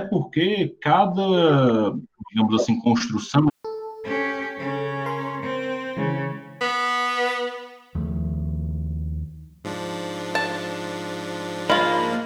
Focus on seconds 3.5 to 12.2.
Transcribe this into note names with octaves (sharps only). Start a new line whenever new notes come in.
A4
C#4 G4
C#3 C#4
A#4 C6
C4
C#3 E3 G#3 C#4
B3
D#2 F3 A3
G#2 F3 D4
A5
G#3 A#3 F4 B5 F6